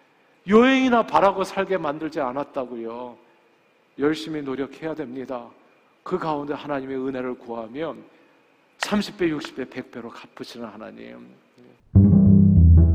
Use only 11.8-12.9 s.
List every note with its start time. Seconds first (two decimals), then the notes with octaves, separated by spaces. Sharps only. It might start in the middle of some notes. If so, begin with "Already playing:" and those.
11.95 G2 G3
12.04 G#3
12.12 E3 G3
12.26 G2
12.56 E2
12.77 E3